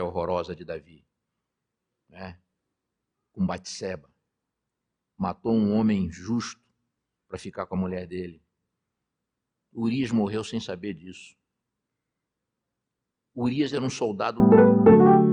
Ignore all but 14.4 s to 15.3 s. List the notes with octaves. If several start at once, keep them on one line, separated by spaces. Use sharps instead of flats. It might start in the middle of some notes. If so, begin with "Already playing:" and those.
Already playing: A2 G3 B3
A4
B4
D3 F#3 A3 A4
F#4
G4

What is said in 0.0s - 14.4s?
horrorosa de Davi. Né? Com Batseba. Matou um homem justo para ficar com a mulher dele. Urias morreu sem saber disso. Urias era um soldado